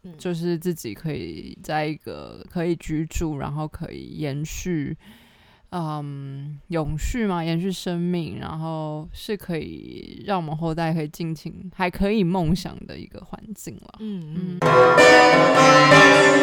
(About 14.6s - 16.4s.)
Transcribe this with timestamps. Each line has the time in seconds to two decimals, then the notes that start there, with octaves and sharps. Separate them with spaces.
14.62 E2 B2
14.98 B3 D#4 D5
15.33 F2
15.55 D3 C4
15.91 G3 C#4 D5
16.12 D4